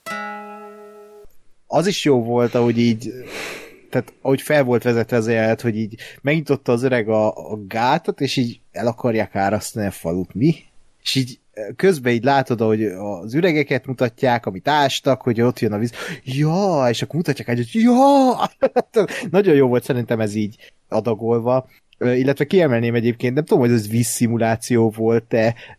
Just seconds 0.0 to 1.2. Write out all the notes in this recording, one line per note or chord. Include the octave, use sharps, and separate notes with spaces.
G#3 E5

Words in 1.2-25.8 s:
Az is jó volt, ahogy így tehát ahogy fel volt vezetve az jelet, hogy így megnyitotta az öreg a, a gátat, és így el akarják árasztani a falut. Mi? És így közben így látod, hogy az üregeket mutatják, amit ástak, hogy ott jön a víz. Ja, és akkor mutatják egy, hogy ja! Nagyon jó volt szerintem ez így adagolva. Illetve kiemelném egyébként, nem tudom, hogy ez vízszimuláció volt-e,